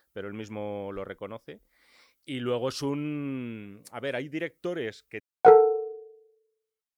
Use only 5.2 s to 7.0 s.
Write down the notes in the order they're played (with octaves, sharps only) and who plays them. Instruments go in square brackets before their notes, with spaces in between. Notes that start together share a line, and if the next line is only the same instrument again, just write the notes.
[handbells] A4 A#4 F#5